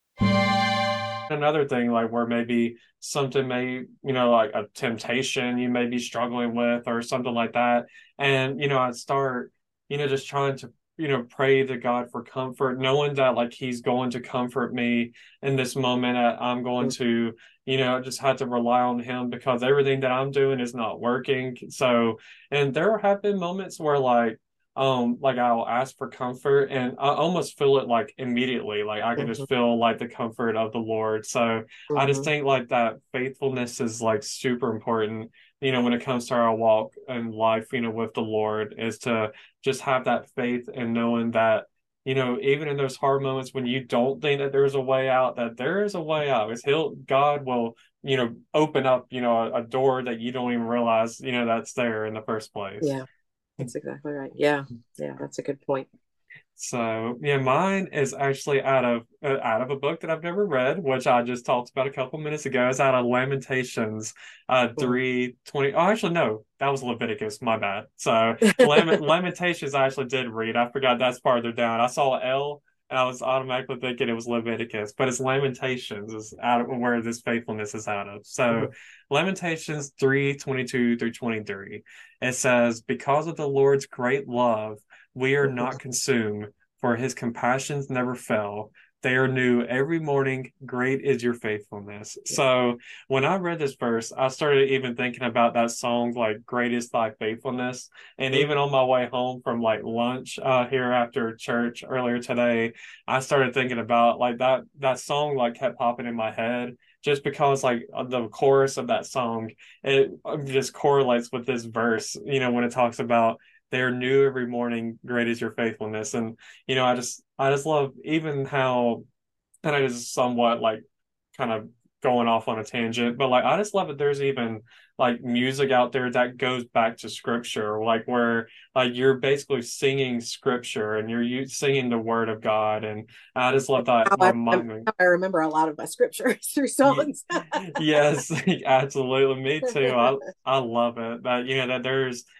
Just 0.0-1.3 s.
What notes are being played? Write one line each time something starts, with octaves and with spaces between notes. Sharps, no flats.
A2 G3 A3 D5 G5 C6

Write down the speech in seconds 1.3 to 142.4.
another thing like where maybe something may you know like a temptation you may be struggling with or something like that and you know i start you know just trying to you know pray to god for comfort knowing that like he's going to comfort me in this moment i'm going mm. to you know just have to rely on him because everything that i'm doing is not working so and there have been moments where like um like i'll ask for comfort and i almost feel it like immediately like i can mm-hmm. just feel like the comfort of the lord so mm-hmm. i just mm-hmm. think like that faithfulness is like super important you know when it comes to our walk and life you know with the lord is to just have that faith and knowing that you know even in those hard moments when you don't think that there's a way out that there is a way out. Because he'll god will you know open up you know a, a door that you don't even realize you know that's there in the first place. Yeah that's exactly right. Yeah yeah that's a good point so yeah, mine is actually out of uh, out of a book that I've never read, which I just talked about a couple minutes ago. It's out of Lamentations, uh, three twenty. Oh, actually, no, that was Leviticus. My bad. So Lament- Lamentations, I actually did read. I forgot that's farther down. I saw L, and I was automatically thinking it was Leviticus, but it's Lamentations is out of where this faithfulness is out of. So mm-hmm. Lamentations three twenty two through twenty three. It says, "Because of the Lord's great love." We are not consumed, for his compassions never fail. They are new every morning. Great is your faithfulness. So when I read this verse, I started even thinking about that song, like "Great is Thy Faithfulness." And even on my way home from like lunch uh, here after church earlier today, I started thinking about like that that song like kept popping in my head just because like the chorus of that song it just correlates with this verse you know when it talks about they're new every morning great is your faithfulness. And you know i just i just love even how and it is somewhat like kind of going off on a tangent but like i just love that there's even like music out there that goes back to scripture like where like you're basically singing scripture and you're singing the word of god. And i just love that I, I, remember a lot of my scriptures through songs. yes absolutely. Me too. I i love it. That you know that there's